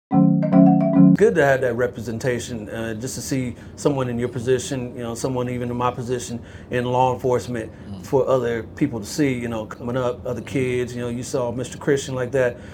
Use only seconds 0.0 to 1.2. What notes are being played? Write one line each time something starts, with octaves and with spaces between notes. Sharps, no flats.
D#3 F#3 A3 C#4
D#5
D#3 F#3 A3 C#4 E5
F#5
E5
D#3 F#3 A3 C#4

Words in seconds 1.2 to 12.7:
good to have that representation, uh, just to see someone in your position, you know, someone even in my position in law enforcement, for other people to see, you know, coming up, other kids. You know, you saw Mr. Christian like that.